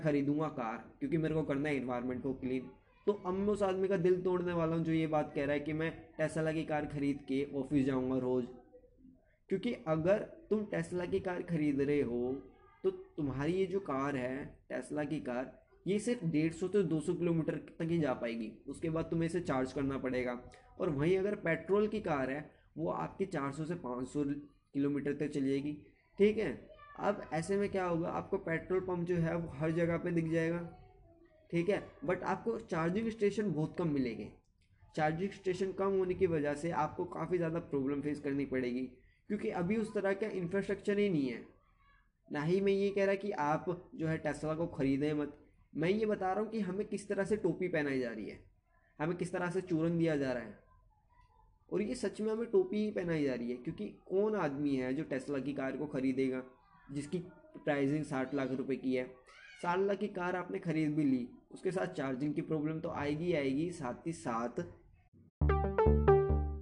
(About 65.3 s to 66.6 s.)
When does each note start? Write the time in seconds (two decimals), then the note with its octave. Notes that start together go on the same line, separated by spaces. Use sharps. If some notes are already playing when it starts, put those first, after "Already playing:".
65.41 D2
65.49 G4
65.64 G3
65.78 A4
65.86 D2
66.08 D3 G4
66.29 D2